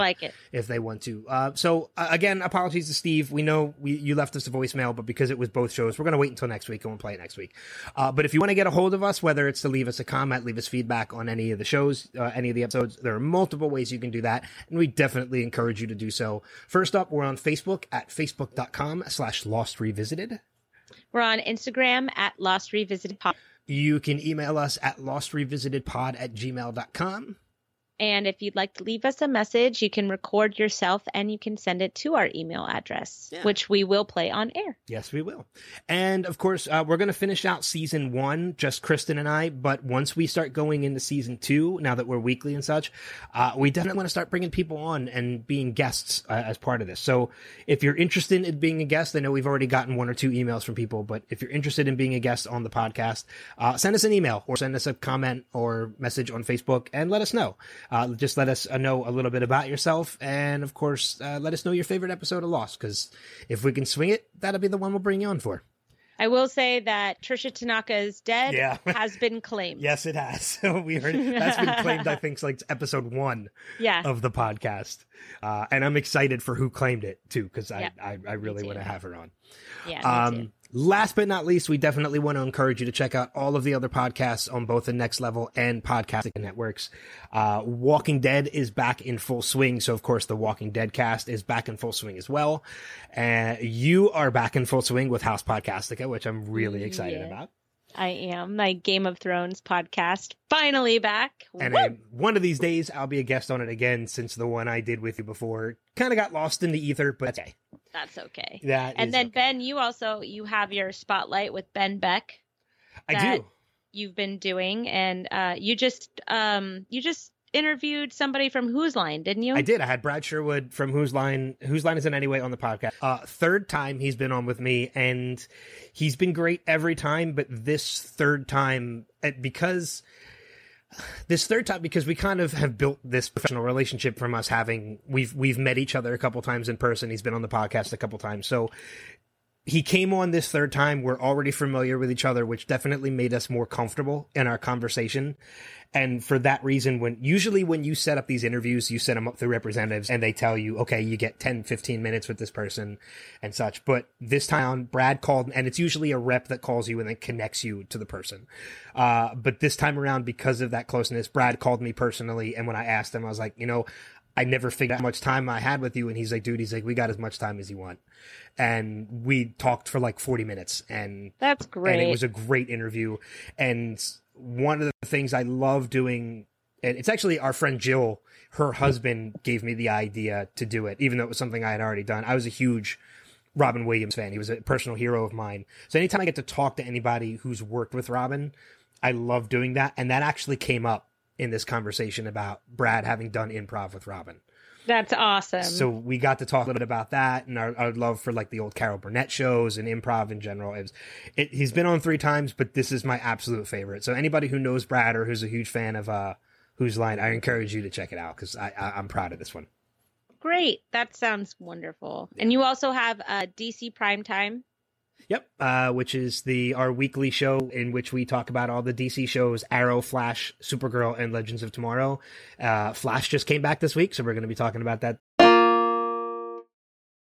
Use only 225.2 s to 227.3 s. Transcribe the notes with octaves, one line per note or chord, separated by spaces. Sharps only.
A#3 F4